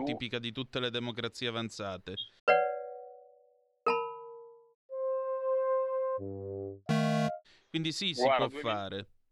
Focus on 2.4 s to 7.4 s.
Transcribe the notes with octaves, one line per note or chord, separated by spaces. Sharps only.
B4 C#5 D5 F#5
A#4 A5 B5
C5
G2
D#3 A3 D#5 F5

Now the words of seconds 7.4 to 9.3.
Quindi sì, si Guarda, può fare.